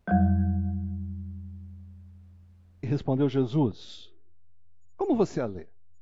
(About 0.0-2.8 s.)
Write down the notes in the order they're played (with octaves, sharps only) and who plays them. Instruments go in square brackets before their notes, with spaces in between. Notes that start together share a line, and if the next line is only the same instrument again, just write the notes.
[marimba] F2 F#3 G3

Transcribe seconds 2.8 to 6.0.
respondeu Jesus. Como você a lê?